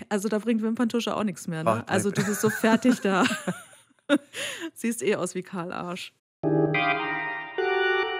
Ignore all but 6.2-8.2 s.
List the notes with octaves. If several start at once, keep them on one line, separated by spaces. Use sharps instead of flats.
D#3 D4 E4 G4 G#4
F5 G5 B5 C6 D6 D#6
A#5
F#4 G4 A4 A#5 D6 F#6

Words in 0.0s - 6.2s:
also da bringt Wimperntusche auch nichts mehr. Ach, Ne? Also du bist so fertig da. Siehst eh aus wie Karl Arsch.